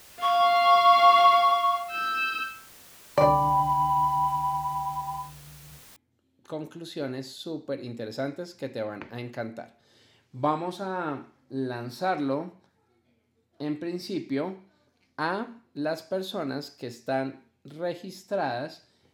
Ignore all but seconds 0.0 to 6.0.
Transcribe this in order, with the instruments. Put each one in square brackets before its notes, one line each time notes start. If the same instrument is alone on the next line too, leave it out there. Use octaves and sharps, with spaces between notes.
[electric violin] F5 [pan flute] C#6
[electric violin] E6 G6
[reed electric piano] C2 D3 [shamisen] D5 [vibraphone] G5 [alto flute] B5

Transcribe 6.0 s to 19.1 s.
conclusiones súper interesantes que te van a encantar. Vamos a lanzarlo en principio a las personas que están registradas